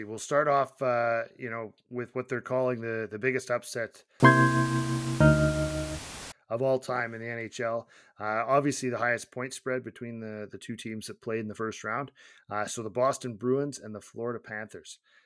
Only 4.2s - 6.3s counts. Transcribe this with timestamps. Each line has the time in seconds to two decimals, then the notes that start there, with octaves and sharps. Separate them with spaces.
4.22 C3 A#3 E4 C6 G6 G#6
5.20 D2 D#4 D#5 F6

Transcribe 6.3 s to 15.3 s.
of all time in the NHL. Uh, obviously, the highest point spread between the the two teams that played in the first round. Uh, so the Boston Bruins and the Florida Panthers.